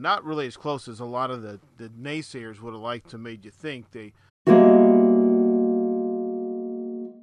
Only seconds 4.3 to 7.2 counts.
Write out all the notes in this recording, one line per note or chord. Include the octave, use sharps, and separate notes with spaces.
G3 G#3 A#3 B3 E4 F#4